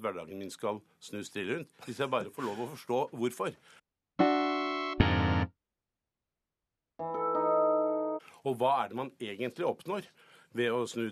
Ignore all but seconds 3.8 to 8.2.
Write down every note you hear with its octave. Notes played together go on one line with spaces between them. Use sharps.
D4 F#4 E5 C6 C#6
F2 G#2 D3 A#4
E3
A4
D#4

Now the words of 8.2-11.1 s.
Og hva er det man egentlig oppnår ved å snu